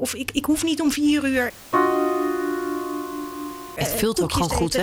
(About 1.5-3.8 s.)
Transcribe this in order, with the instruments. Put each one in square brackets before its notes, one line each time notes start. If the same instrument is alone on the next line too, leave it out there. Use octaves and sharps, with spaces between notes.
[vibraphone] D4 [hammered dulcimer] F4 F#4 D#5